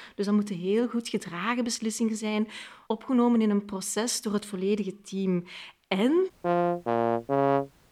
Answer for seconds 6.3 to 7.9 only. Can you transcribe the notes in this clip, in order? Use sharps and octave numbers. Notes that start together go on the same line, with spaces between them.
F3
A#2
C#3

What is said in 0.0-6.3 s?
Dus dat moeten heel goed gedragen beslissingen zijn, opgenomen in een proces door het volledige team. En